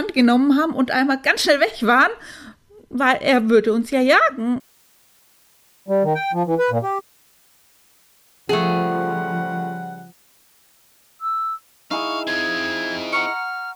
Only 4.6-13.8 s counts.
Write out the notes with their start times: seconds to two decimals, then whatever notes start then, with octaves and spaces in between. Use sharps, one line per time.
5.88 G3
6.03 D#3
6.15 G5
6.33 F3
6.46 E3
6.59 B4
6.71 A#2
6.83 G4
8.49 C#3 F3 G3 A3 G#4 F#5
11.21 E6
11.91 D#4 E4 G#4 F5 C#6
12.27 C4 F4 G#6
13.13 F#5 A#5 C#6 F6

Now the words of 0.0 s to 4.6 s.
Hand genommen haben und einmal ganz schnell weg waren, weil er würde uns ja jagen.